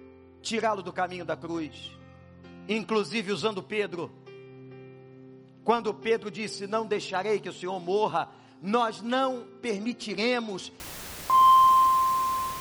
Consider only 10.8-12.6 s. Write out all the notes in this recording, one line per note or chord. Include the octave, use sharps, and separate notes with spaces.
C6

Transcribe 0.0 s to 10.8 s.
tirá-lo do caminho da cruz, inclusive usando Pedro. Quando Pedro disse: Não deixarei que o Senhor morra, nós não permitiremos,